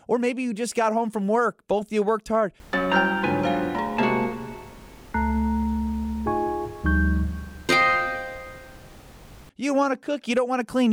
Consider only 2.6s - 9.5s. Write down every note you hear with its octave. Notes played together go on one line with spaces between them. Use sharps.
F#2 C#4 A6
G3 E4 F#4 G5 A#5 F6 G6
G#2 D3 F#3 F4 B4 G#5
B3 F4 C5 F5 G#5
A3 G#4 A#5
C3 G#3 A#3 F#4 A5
C#2 A3 A5 A#5 F#6 C7
D#4 F4 G#4 D#5 G#5 C#6
D2 F3 G3 D#4 C#6 G6
C5 D#5 F5 G5